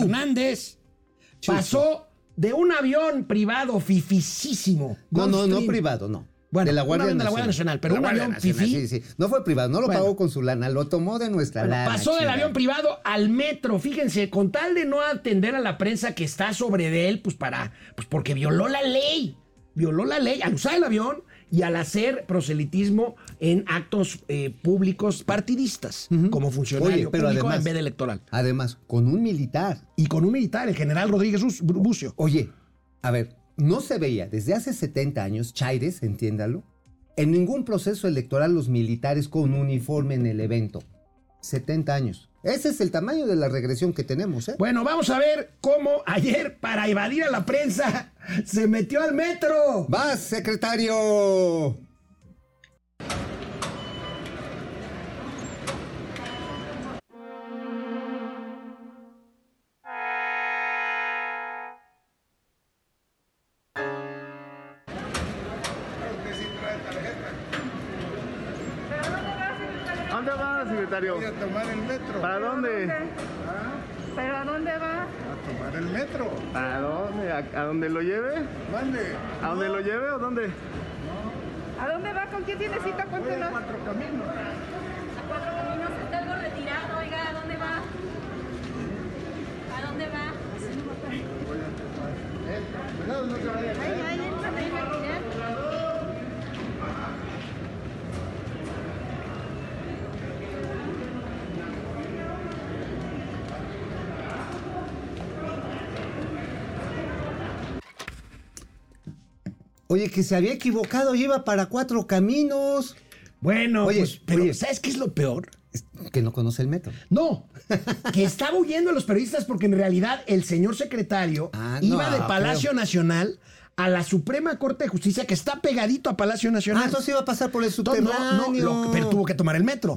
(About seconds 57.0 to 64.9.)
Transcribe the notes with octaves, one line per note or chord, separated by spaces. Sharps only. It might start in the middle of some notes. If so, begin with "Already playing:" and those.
A#3 C4
B3 A4 F5 F#5 G#5 A#5
C#3 D4 G#4 G#6 A6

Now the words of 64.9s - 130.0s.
¿A dónde va, secretario? Voy a tomar el metro. ¿Para dónde? ¿Pero a dónde va? A tomar el metro. ¿A dónde? ¿A, a dónde lo lleve? Mande. ¿A dónde lo lleve o dónde? ¿A dónde va? ¿Con quién tiene cita? Voy a cuatro caminos. A cuatro caminos está algo retirado, oiga, ¿a dónde va? ¿A dónde va? Cuidado, no Ay, caer. ay, échame ahí, mira. Oye, que se había equivocado, iba para cuatro caminos. Bueno, Oye, pues, pero oye. ¿sabes qué es lo peor? Es Que no conoce el metro. No, que estaba huyendo a los periodistas porque en realidad el señor secretario Ah, iba no, de Palacio pero- Nacional a la Suprema Corte de Justicia que está pegadito a Palacio Nacional. Ah, entonces iba a pasar por el subterráneo. no, no, lo- pero tuvo que tomar el metro.